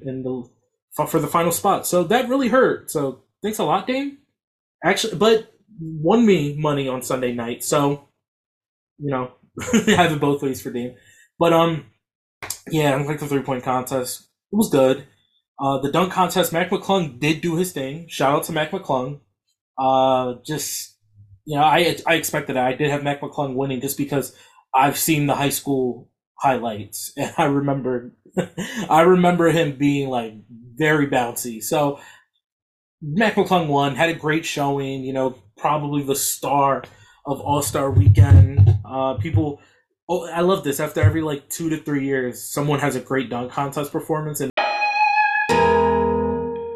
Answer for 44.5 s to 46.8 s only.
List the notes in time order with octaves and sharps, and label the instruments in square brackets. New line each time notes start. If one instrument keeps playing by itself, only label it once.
[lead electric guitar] G#5
[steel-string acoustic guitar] E2 G#3 [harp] A#4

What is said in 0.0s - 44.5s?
in the for the final spot. So that really hurt. So thanks a lot, Dame. Actually, but won me money on Sunday night. So you know, I have it both ways for Dame. But um, yeah, I like the three point contest, it was good. Uh, the dunk contest, Mac McClung did do his thing. Shout out to Mac McClung. Uh, just you know, I I expected it. I did have Mac McClung winning just because I've seen the high school highlights, and I remember I remember him being like very bouncy. So Mac McClung won, had a great showing. You know, probably the star of All Star Weekend. Uh, people, oh, I love this. After every like two to three years, someone has a great dunk contest performance, and